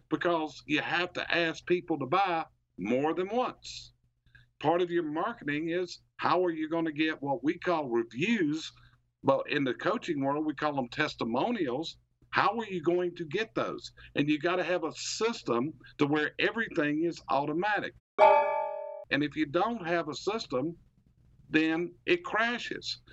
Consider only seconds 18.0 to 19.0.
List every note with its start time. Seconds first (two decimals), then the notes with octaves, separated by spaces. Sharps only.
18.19 G#4 D5 D#5 G#5 A5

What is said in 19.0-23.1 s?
And if you don't have a system, then it crashes.